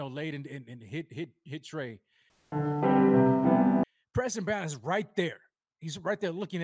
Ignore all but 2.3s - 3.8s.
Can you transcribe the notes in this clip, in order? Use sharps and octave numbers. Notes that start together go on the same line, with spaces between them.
D3
G3 C4 G4 B4
C3
E3 G3 B3